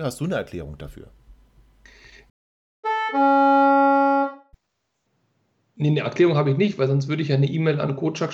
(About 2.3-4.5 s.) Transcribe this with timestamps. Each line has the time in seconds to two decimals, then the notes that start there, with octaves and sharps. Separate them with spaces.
2.85 A4
3.13 C#4